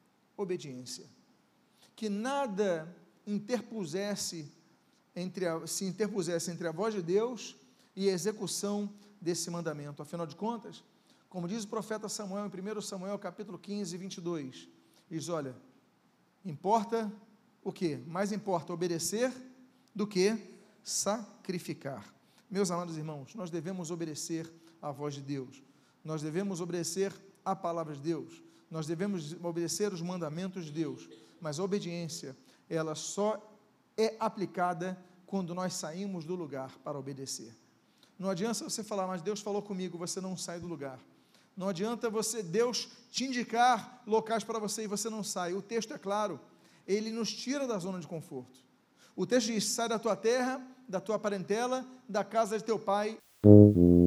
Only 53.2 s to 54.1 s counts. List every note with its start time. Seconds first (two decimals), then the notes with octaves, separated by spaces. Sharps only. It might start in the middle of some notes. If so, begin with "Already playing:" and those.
53.44 G#2
53.76 F2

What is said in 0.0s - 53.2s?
Obediência. Que nada interpusesse entre a, se interpusesse entre a voz de Deus e a execução desse mandamento. Afinal de contas, como diz o profeta Samuel em 1 Samuel capítulo 15, 22, diz, olha, importa o que? Mais importa obedecer do que sacrificar. Meus amados irmãos, nós devemos obedecer à voz de Deus, nós devemos obedecer à palavra de Deus, nós devemos obedecer os mandamentos de Deus, mas a obediência, ela só é aplicada quando nós saímos do lugar para obedecer. Não adianta você falar, mas Deus falou comigo, você não sai do lugar. Não adianta você, Deus, te indicar locais para você e você não sai. O texto é claro ele nos tira da zona de conforto. O texto diz: sai da tua terra, da tua parentela, da casa de teu pai